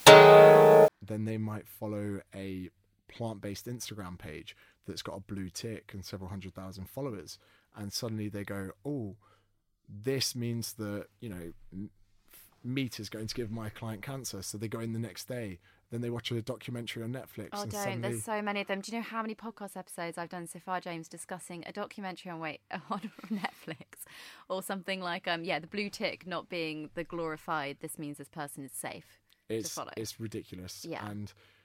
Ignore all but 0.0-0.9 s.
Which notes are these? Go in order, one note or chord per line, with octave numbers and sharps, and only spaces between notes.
D#3 F#3 G#3 A3